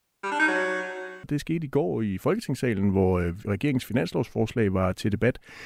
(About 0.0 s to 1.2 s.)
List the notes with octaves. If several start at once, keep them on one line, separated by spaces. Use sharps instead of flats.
G3
D4
D#4
F#3